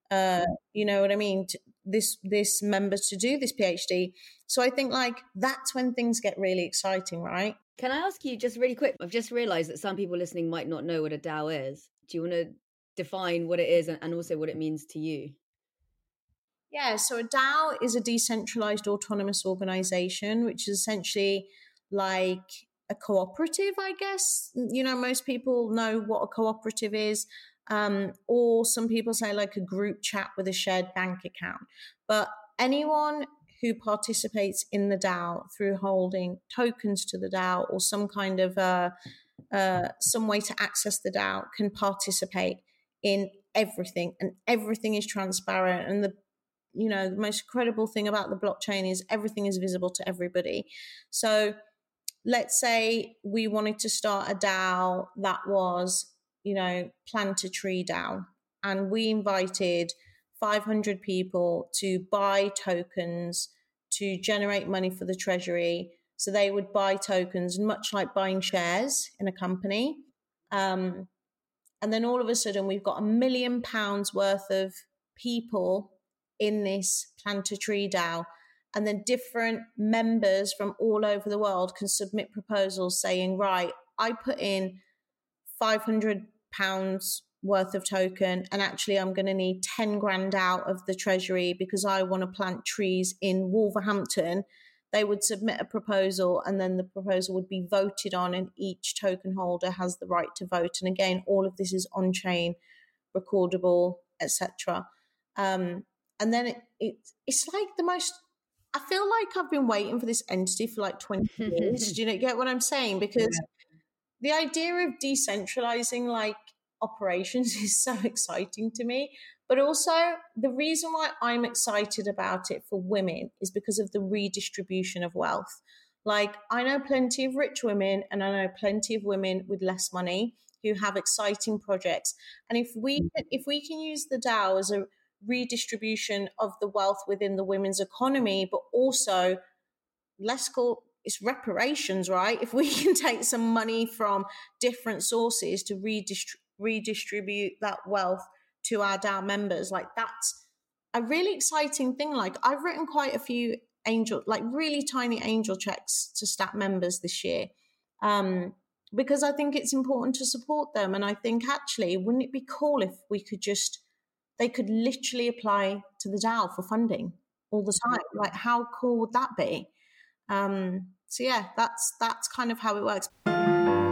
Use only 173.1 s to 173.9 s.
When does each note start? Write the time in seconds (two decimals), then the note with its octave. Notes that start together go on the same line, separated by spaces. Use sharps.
173.26 F3 F4
173.46 F3
173.66 G2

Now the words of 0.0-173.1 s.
Uh, you know what I mean? This this member to do this PhD. So I think like that's when things get really exciting, right? Can I ask you just really quick? I've just realized that some people listening might not know what a DAO is. Do you want to define what it is and also what it means to you? Yeah, so a DAO is a decentralized autonomous organization, which is essentially like a cooperative, I guess. You know, most people know what a cooperative is. Um, or some people say like a group chat with a shared bank account. But anyone who participates in the DAO through holding tokens to the DAO or some kind of uh, uh, some way to access the DAO can participate in everything, and everything is transparent. And the you know the most credible thing about the blockchain is everything is visible to everybody. So let's say we wanted to start a DAO that was you know plant a tree DAO, and we invited 500 people to buy tokens to generate money for the treasury. So they would buy tokens, much like buying shares in a company. Um, and then all of a sudden, we've got a million pounds worth of people in this Plant a Tree DAO. And then different members from all over the world can submit proposals saying, right, I put in 500 pounds worth of token and actually i'm going to need 10 grand out of the treasury because i want to plant trees in wolverhampton. They would submit a proposal and then the proposal would be voted on and each token holder has the right to vote. And again all of this is on chain recordable etc um, and then it, it it's like the most i feel like i've been waiting for this entity for like 20 years. Do you know, get what i'm saying? Because yeah. The idea of decentralizing like operations is so exciting to me but also, the reason why I'm excited about it for women is because of the redistribution of wealth. Like, I know plenty of rich women, and I know plenty of women with less money who have exciting projects. And if we mm. if we can use the DAO as a redistribution of the wealth within the women's economy, but also call it's reparations, right? If we can take some money from different sources to redistri- redistribute that wealth to our DAO members. Like that's a really exciting thing. Like I've written quite a few angel, like really tiny angel checks to Stack members this year. Um, because I think it's important to support them. And I think actually, wouldn't it be cool if we could just, they could literally apply to the DAO for funding all the time? Like, how cool would that be? Um, so yeah, that's that's kind of how it works.